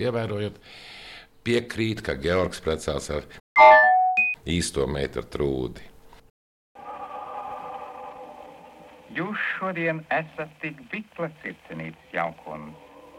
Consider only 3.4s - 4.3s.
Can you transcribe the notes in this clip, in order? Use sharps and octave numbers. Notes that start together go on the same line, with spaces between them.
D#5 G5 A5 B5 D6 C7
A6
F#5
D#7